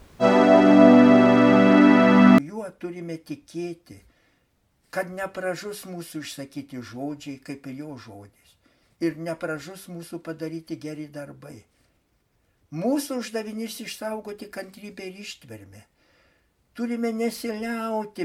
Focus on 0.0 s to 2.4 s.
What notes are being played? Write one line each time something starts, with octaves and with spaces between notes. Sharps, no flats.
B2 G3 B3 D4 E5